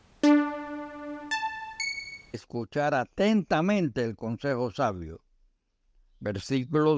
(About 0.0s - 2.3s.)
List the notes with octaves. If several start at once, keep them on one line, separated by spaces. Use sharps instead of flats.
D4
A5
C#7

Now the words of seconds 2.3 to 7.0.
escuchar atentamente el consejo sabio. Versículo